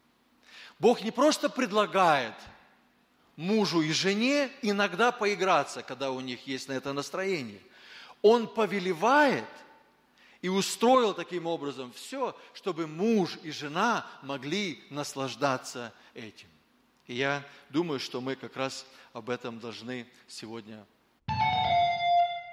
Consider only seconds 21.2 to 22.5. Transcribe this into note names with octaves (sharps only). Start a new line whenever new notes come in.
A5
F#5
F#5
F5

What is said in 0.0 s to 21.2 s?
Бог не просто предлагает мужу и жене иногда поиграться, когда у них есть на это настроение. Он повелевает и устроил таким образом все, чтобы муж и жена могли наслаждаться этим. И я думаю, что мы как раз об этом должны сегодня